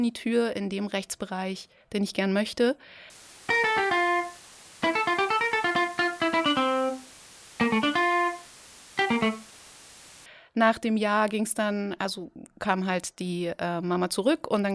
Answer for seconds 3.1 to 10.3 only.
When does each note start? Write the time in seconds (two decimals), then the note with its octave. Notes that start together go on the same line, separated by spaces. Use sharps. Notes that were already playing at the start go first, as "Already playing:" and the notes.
3.50 A#4
3.64 A4
3.78 G4
3.91 F4
4.84 E4
4.95 A4
5.07 F4
5.19 G4
5.30 A4
5.41 A#4
5.53 A4
5.64 F4
5.76 F4
5.99 F4
6.22 E4
6.34 E4
6.46 D4
6.57 C4
7.61 A#3
7.72 A3
7.83 D4
7.95 F4
8.99 G4
9.10 A#3
9.22 A3